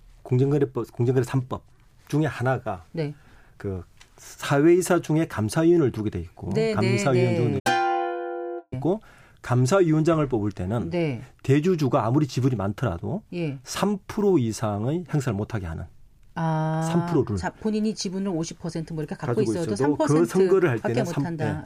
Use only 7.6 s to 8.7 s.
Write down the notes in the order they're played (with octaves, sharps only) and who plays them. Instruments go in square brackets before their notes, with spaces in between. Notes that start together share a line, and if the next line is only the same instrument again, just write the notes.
[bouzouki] F4 B4 G5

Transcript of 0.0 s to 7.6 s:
공정거래법 공정거래 3법 중에 하나가 네. 그 사회이사 중에 감사위원을 두게 돼 있고 네, 네 감사위원 정도 네.